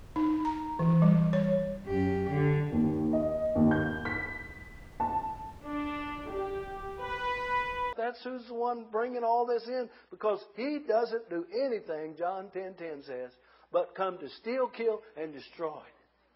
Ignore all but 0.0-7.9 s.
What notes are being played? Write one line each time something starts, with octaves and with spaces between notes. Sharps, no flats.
D#4
A#5
E3
G3
C#5
F#2 G4
D3
D#2
D#5
D#2
G6
B6
A5
D4
G4
B4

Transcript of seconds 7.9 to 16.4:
That's who's the one bringing all this in. Because he doesn't do anything, John 10.10 10 says, but come to steal, kill, and destroy.